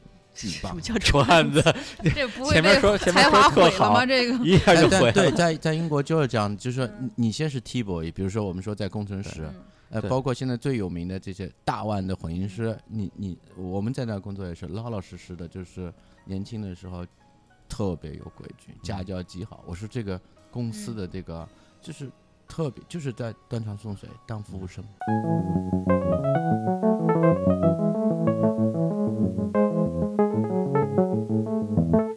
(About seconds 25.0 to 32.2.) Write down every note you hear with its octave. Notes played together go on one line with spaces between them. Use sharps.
F#5
A2 G#5
E3
F#2
F#2
F#2
F#2 C5
E2 C#5
D#5
C#3
E5
E3 F#5
A2
F#3
A3
E3
A4
E3
C5
F#2 C#5
F#2 D#5
E3 E5
G#3
A3
E3
A2 C#5
A3
A2
E3
G#3
A2
F#2
G#3
G#3 C5
E3
E2
G#3
G#3 G#4
A2 A4
G#4
F#3
C#3
A4
G#2 G#4
F#3
A2
A2
A3
G#2
E2
A3
A4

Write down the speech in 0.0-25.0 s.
巨棒 什么。叫串子？这不会前面被说前面才华说好毁了吗？这个。一下就哎但对，在在英国就是这样，就是说你你先是 T boy，比如说我们说在工程师，嗯。呃，包括现在最有名的这些大腕的混音师，你你我们在那工作也是老老实实的，就是年轻的时候特别有规矩，家教极好。我说这个公司的这个就是特别就是在端茶送水当服务生，